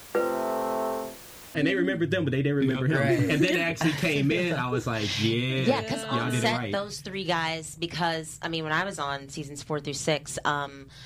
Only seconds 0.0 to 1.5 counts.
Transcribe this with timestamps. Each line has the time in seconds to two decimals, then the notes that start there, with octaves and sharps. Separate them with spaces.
0.15 C3 A3 F4 B4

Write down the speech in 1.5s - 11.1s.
And they remembered them, but they didn't remember him. Right. And then it actually came in. I was like, "Yeah, yeah. Because y'all on set, right." those three guys, because I mean, when I was on seasons four through six, um,